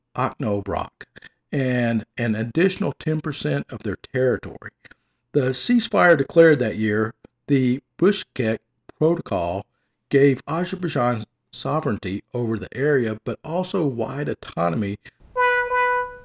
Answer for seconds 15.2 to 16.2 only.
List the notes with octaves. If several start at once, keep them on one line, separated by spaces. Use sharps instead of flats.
B4
B4